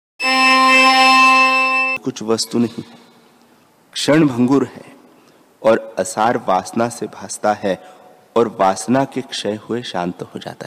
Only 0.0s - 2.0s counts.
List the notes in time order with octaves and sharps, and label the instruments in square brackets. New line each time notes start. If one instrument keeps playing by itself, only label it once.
[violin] C4 E7